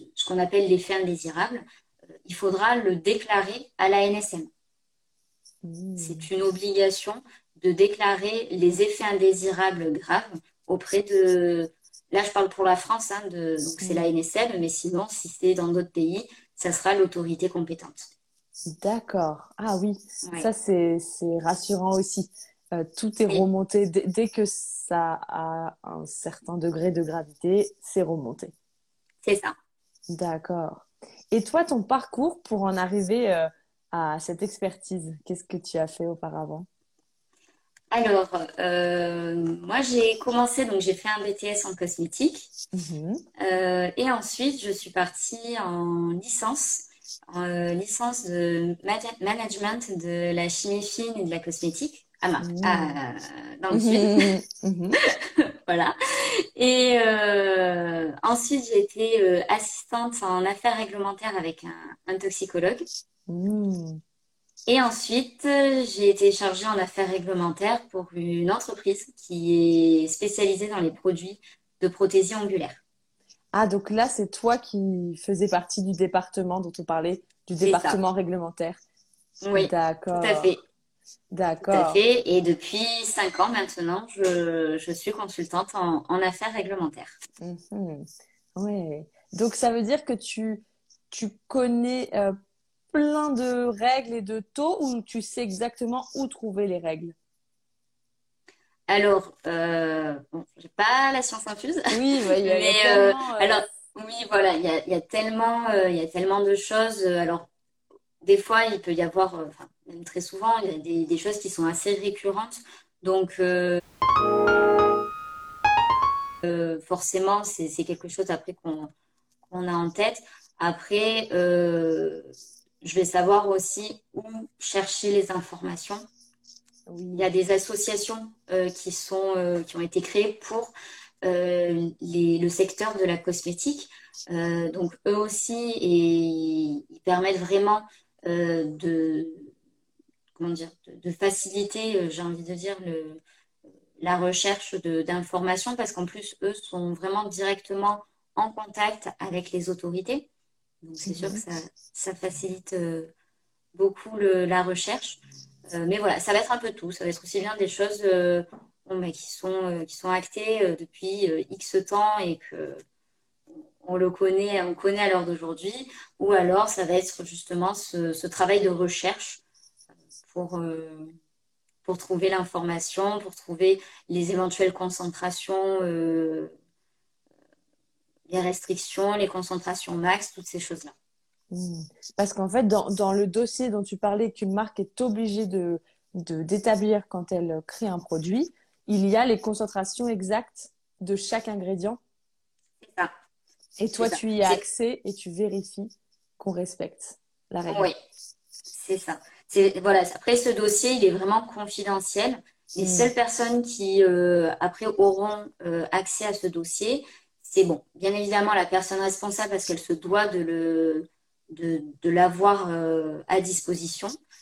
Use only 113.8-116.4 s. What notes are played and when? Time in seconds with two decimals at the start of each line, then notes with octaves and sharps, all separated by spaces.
114.02 C6
114.09 C#6
114.16 A#2 G#3 D#4 G#4 D#6
114.47 F6
114.79 D#6
115.64 G#5
115.77 A#5
115.90 C6
116.02 C#6